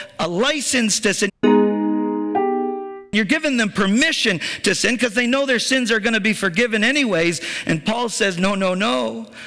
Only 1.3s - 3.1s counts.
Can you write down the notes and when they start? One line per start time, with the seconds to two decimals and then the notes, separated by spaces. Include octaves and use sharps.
1.43 G#3 B3 D#4 G#4 A#5
2.35 G4